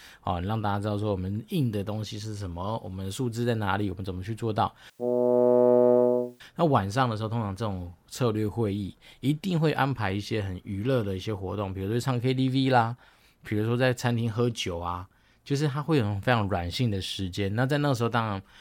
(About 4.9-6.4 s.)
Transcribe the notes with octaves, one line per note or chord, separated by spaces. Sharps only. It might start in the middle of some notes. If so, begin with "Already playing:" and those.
B2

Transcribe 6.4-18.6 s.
那晚上的时候，通常这种策略会议一定会安排一些很娱乐的一些活动，比如说唱 KTV 啦，比如说在餐厅喝酒啊。就是他会有非常软性的时间，那在那个时候，当然